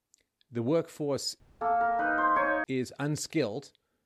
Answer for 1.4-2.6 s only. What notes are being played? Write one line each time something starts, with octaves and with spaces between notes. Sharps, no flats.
A#3 A4
A#4
D#4 B4
C5
D#4 C#5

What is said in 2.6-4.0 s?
is unskilled,